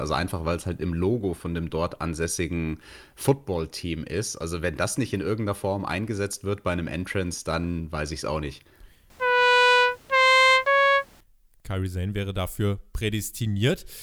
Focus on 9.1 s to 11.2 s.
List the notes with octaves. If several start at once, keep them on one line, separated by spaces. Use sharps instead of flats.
B4
C5
C#5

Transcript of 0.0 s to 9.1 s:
Also einfach, weil es halt im Logo von dem dort ansässigen Football-Team ist. Also wenn das nicht in irgendeiner Form eingesetzt wird bei einem Entrance, dann weiß ich es auch nicht.